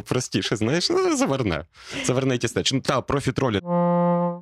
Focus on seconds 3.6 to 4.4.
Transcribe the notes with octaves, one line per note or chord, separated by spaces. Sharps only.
F3